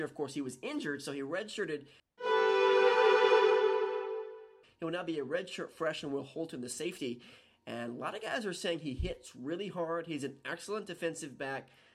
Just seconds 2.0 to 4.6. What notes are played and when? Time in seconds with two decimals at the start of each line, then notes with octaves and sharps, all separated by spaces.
2.24 G4 A4 B4